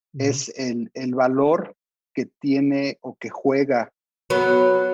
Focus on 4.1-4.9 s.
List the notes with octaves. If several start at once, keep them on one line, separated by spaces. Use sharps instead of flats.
F#3 B3